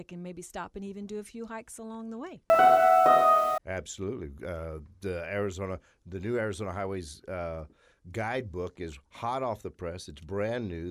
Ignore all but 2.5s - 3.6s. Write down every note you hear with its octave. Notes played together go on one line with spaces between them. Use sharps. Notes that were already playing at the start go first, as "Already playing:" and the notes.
Already playing: E5
F#5
D#5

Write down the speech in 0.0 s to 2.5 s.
that can maybe stop and even do a few hikes along the way.